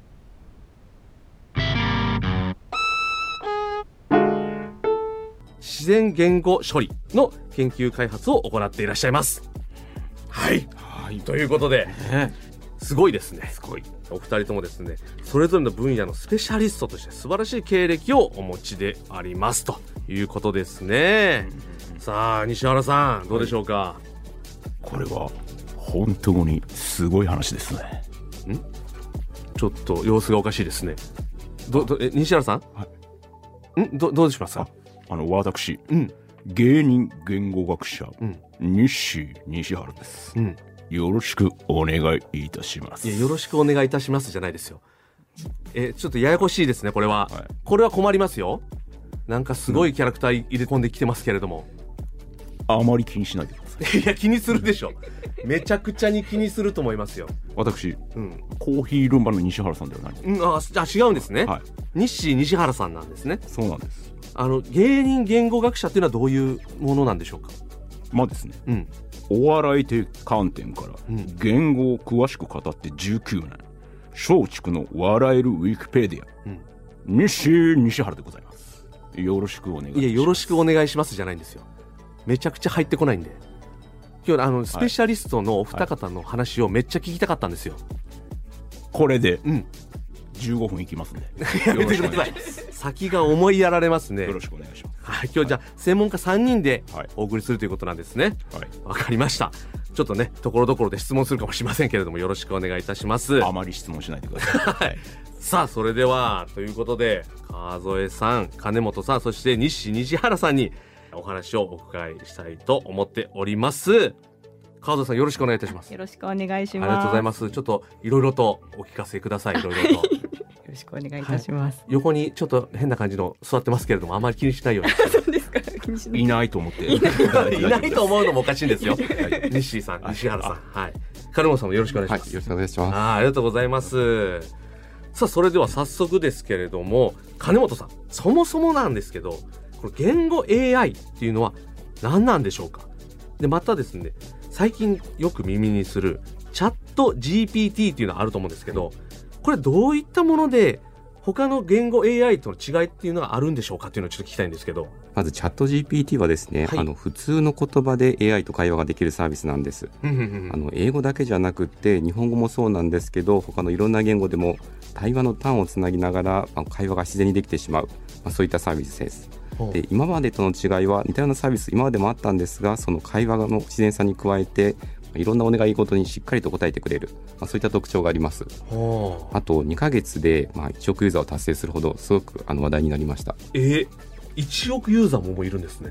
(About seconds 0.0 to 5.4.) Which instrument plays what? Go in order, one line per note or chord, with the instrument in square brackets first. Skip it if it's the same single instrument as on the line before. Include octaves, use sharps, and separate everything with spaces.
[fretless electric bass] G#1 C3 [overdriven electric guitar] C#2 E5
[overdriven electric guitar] G3 A#3
F#2
[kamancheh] E6
G#4
[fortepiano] D3 G#3 F4 F#4
A4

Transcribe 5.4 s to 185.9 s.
自然言語処理の研究開発を行っていらっしゃいます。はい。はい。ということでね。すごいですね。すごい。お二人ともですねそれぞれの分野のスペシャリストとして素晴らしい経歴をお持ちであります。ということですね。さあ西原さんどうでしょうか、これは本当にすごい話ですね。ちょっと様子がおかしいですね。どどえ西原さん、ん？どどうします？かあの、私、うん。芸人言語学者、うん。西西原です。うん。よろしくお願いいたします。いやよろしくお願いいたしますじゃないですよ。えちょっとややこしいですねこれは、はい。これは困りますよ。なんかすごいキャラクター入れ込んできてますけれども、あまり気にしないでください。いや気にするでしょ。めちゃくちゃに気にすると思いますよ。私、うん。コーヒールンバの西原さんではない。うん、ああ違うんですね、はい。西西原さんなんですね。そうなんです。あの芸人言語学者っていうのはどういうものなんでしょうか？まあですね、うん。お笑いという観点からうん。言語を詳しく語って19年 松竹の笑えるウィキペディア、うん。西西原でございます。よろしくお願いします。いやよろしくお願いしますじゃないんですよ。めちゃくちゃ入ってこないんで今日あのスペシャリストのお二方の話をめっちゃ聞きたかったんですよ、これで？うん。15分いきますんで。やめてください先が思いやられますね。よろしくお願いします。はい今日じゃあ専門家3人ではい。お送りするということなんですね。はい。わかりました。ちょっとねところどころで質問するかもしれませんけれどもよろしくお願いいたします。あまり質問しないでください、 はい、さあそれではということで川添さん金本さんそして西西原さんにお話をお伺いしたいと思っております川添さんよろしくお願いいたしますよろしくお願いしあります。がとうございますちょっといろいろとお聞かせくださいいろいろと よろしくお願いいたします。横にちょっと変な感じの座ってますけれどもあまり気にしないように そうですか。気にしないいないと思って いないと思うのもおかしいんですよ。西さん、西原さん。はい。金本さんもよろしくお願いします。はい、よろしくお願いします。あーありがとうございます。さあ、それでは早速ですけれども、金本さん、そもそもなんですけど、この言語 AI っていうのは 何なんでしょうか？で、またですね、最近よく耳にする チャット GPT っていうのはあると思うんですけど、これどういったもので 他の言語 AI との違いっていうのがあるんでしょうかっていうのをちょっと聞きたいんですけど。まずチャット GPT はですね、はいあの普通の言葉で AI と会話ができるサービスなんです。あの英語だけじゃなくって日本語もそうなんですけど他のいろんな言語でも対話の端をつなぎながら、まあ会話が自然にできてしまう、まあ、そういったサービスです。で今までとの違いは似たようなサービス今までもあったんですがその会話の自然さに加えていろんなお願い事にしっかりと答えてくれる、まあ、そういった特徴があります。あと2ヶ月で、まあ、1億ユーザーを達成するほどすごくあの話題になりました。え 1億ユーザーももういるんですね。